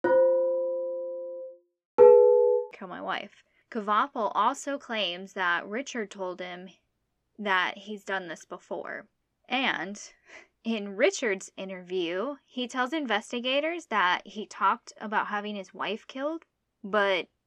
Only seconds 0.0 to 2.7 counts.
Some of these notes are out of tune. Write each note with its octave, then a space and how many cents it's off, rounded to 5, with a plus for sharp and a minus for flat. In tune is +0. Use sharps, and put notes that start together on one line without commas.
F4 +0 C5 +0 B5 +0
G#4 +0 B4 -20 A5 -25